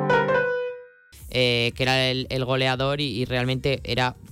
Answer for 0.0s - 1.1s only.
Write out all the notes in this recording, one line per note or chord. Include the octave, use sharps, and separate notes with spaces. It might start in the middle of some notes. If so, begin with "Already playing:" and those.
Already playing: D3 G3 C4
B4
A#4
C5
B4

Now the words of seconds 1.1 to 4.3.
eh, que era el, goleador y, realmente era